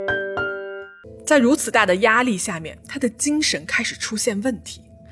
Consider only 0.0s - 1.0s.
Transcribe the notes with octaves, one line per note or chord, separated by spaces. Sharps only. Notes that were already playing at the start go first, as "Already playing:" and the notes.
Already playing: G3
G6
F6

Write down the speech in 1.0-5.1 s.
在如此大的压力下面，她的精神开始出现问题，